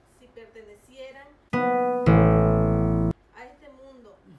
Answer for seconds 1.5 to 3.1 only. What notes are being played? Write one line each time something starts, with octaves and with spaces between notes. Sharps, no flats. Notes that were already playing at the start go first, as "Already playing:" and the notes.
B3
A1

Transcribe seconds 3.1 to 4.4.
a este mundo